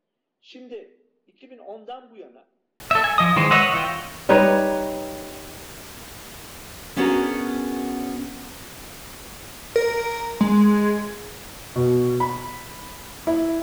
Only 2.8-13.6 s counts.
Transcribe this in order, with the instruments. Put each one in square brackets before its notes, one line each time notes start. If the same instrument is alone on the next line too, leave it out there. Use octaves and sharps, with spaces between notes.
[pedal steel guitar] A4 E5
G#5
F3 D#5 D#6
D#3 E3 G#3 C5
B4 C#5 D#5 E5 F#5
E3 F4 G5
[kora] G3 D#4 B4 C#5
[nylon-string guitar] B3 C#4 D4 F#4 G#4 A#4
[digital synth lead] A#4
G#3
[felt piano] B2
B5
E4